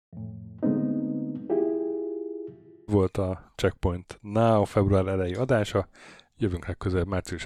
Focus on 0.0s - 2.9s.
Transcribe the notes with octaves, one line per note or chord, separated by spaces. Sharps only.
F2 A2
D3 G#3 A3 B3 C4 D#4
E4 F4 G4 G#4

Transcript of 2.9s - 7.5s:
volt a Checkpoint Now február elejé adása. Jövünk legközelebb március